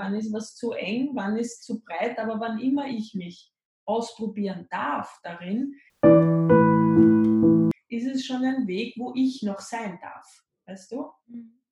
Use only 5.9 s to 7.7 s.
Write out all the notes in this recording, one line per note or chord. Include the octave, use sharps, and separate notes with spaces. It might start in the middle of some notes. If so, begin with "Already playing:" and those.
E3 D5
A2 B4
A2
E3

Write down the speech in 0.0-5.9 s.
Wann ist was zu eng, wann ist zu breit, aber wann immer ich mich ausprobieren darf darin,